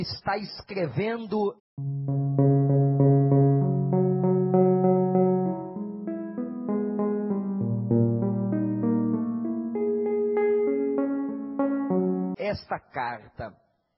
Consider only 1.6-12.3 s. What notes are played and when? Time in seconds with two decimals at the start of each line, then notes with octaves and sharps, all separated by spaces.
1.78 C#3
2.08 C#3
2.39 C#3
2.70 C#3
3.00 C#3
3.31 C#3
3.61 F#3
3.93 F#3
4.23 F#3
4.54 F#3
4.84 F#3
5.15 F#3
5.46 E4
5.76 G#3
6.07 E4
6.38 B3
6.68 G#3
6.99 G#3
7.30 G3
7.61 A#2
7.91 A#2
8.22 G3
8.52 D#4
8.83 A#3
9.13 A3
9.45 E4
9.75 G#4
10.06 G#4
10.37 G#4
10.67 C#4
10.98 C#4
11.29 A3
11.59 C#4
11.90 F#3